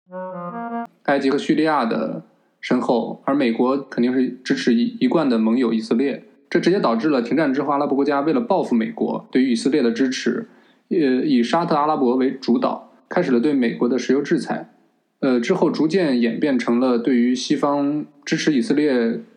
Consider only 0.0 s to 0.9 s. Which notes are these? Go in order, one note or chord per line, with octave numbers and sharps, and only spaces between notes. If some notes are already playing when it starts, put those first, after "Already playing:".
F#3
F3
A#3
A#3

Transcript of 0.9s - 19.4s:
埃及和叙利亚的身后，而美国肯定是支持一一贯的盟友以色列。这直接导致了停战之后，阿拉伯国家为了报复美国对于以色列的支持，呃，以沙特阿拉伯为主导，开始了对美国的石油制裁。呃，之后逐渐演变成了对于西方支持以色列